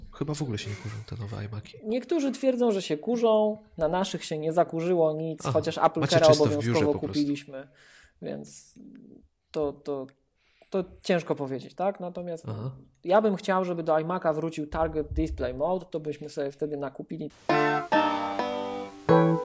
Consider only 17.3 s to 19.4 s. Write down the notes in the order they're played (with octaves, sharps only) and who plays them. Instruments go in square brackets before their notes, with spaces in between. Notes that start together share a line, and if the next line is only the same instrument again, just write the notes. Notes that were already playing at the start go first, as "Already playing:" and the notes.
[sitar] D3 A3 [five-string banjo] F4
[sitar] G2 [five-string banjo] A#3 D#4 [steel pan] A5
[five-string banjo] B3
[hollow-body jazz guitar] E3 [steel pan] A4 B4 G5 [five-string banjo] C#5